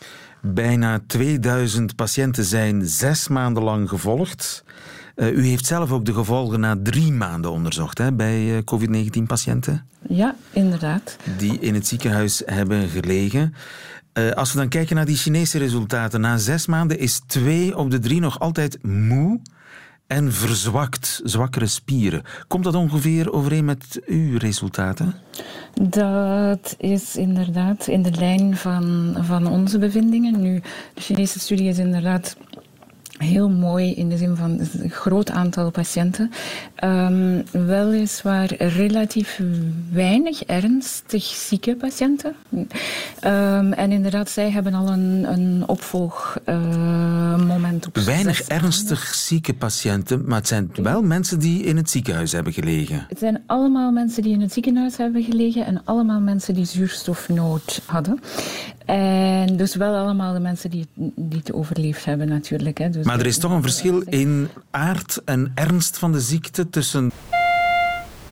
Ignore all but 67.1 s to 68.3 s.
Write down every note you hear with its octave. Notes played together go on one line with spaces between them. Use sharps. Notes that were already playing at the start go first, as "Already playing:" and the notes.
F5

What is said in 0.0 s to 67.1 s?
Bijna 2000 patiënten zijn zes maanden lang gevolgd. Uh, u heeft zelf ook de gevolgen na drie maanden onderzocht hè, bij uh, COVID-19-patiënten. Ja, inderdaad. Die in het ziekenhuis hebben gelegen. Uh, als we dan kijken naar die Chinese resultaten, na zes maanden is twee op de drie nog altijd moe en verzwakt, zwakkere spieren. Komt dat ongeveer overeen met uw resultaten? Dat is inderdaad in de lijn van, van onze bevindingen. Nu, de Chinese studie is inderdaad heel mooi in de zin van een groot aantal patiënten. Um, weliswaar relatief weinig ernstig zieke patiënten. Um, en inderdaad, zij hebben al een, een opvolgmoment uh, op Weinig ernstig zieke patiënten, maar het zijn wel mensen die in het ziekenhuis hebben gelegen. Het zijn allemaal mensen die in het ziekenhuis hebben gelegen en allemaal mensen die zuurstofnood hadden. En dus wel allemaal de mensen die, die het overleefd hebben natuurlijk. Hè. Dus maar er is toch een verschil in aard en ernst van de ziekte tussen